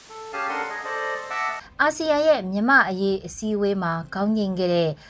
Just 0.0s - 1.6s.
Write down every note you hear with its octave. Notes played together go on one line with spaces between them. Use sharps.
A4
C#4 G4 G#4 F5 G#5 A5
D4 A4 A#4 F#5 C6
G#4 D#5
A4 C5 D5 D#5
D#5 E5 F#5 A5 D6 E6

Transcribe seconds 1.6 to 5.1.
အာဆီယံရဲ့မြမအရေးအစည်းအဝေးမှာခေါင်းငင်ခဲ့တဲ့